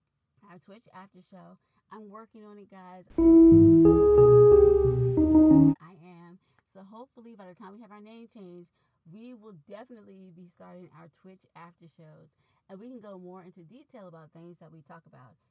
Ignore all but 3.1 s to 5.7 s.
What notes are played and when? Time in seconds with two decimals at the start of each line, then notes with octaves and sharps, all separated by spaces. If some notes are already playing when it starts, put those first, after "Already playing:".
3.18 G#1 E4
3.52 G#2 E3
3.85 C#2 G#4
4.18 B2 G#4
4.51 C#2 G4
4.84 B2
5.17 D#2 D#4
5.35 D#4
5.51 D#3 C#4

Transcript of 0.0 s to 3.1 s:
our Twitch after show. I'm working on it, guys.